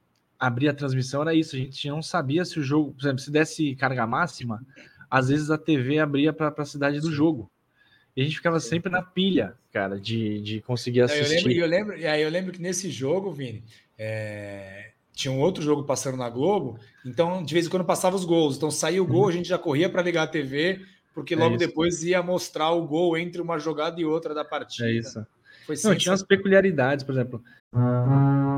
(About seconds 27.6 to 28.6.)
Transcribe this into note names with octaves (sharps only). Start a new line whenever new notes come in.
B2
C#3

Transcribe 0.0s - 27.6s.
abrir a transmissão, era isso. A gente não sabia se o jogo, por exemplo, se desse carga máxima, às vezes a TV abria para a cidade do jogo. E a gente ficava sempre na pilha, cara, de, de conseguir assistir. Eu lembro, eu lembro, e aí eu lembro que nesse jogo, Vini, é, tinha um outro jogo passando na Globo, então de vez em quando passava os gols. Então saía o gol, a gente já corria para ligar a TV, porque é logo é depois ia mostrar o gol entre uma jogada e outra da partida. É isso. Foi não, tinha umas peculiaridades, por exemplo,